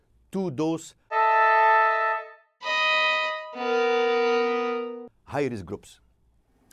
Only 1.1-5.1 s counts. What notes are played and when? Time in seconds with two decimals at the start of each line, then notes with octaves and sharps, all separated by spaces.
1.11 A4 D#5 E5 A5
2.62 D#5 B5
3.55 B3 A#4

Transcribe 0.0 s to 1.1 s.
to those